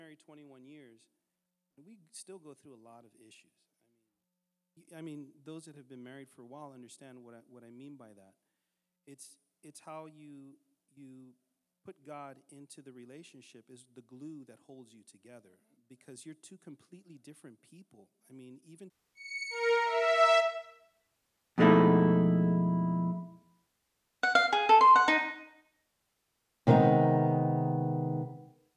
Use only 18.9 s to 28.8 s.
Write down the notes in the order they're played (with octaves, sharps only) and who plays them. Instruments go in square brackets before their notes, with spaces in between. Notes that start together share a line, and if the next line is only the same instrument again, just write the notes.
[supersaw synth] C#7
A#4
E5
[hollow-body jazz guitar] F2 B2 G#3 A3 D#4 E4
[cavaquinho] F#5
F5
G#4
A4
C6
F#5
D#4
[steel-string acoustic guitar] C3 D#3 G#3 B3 D#4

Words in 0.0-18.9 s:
married 21 years, and we still go through a lot of issues. I mean, I mean, those that have been married for a while understand what I, what I mean by that. It's it's how you you put God into the relationship is the glue that holds you together because you're two completely different people. I mean, even